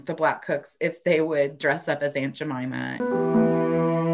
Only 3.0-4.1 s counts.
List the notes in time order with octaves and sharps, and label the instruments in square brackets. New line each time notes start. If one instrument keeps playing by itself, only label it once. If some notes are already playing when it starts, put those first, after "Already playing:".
Already playing: [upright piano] B3
[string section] E3 [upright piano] G4
[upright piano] B3